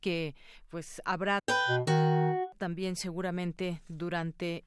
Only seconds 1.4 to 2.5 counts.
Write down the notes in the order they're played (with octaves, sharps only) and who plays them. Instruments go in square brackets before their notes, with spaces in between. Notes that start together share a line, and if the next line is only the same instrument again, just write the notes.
[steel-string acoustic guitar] B4 G5
[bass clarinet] B2
[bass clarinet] D#3 [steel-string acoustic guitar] F#4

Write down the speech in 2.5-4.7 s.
también seguramente durante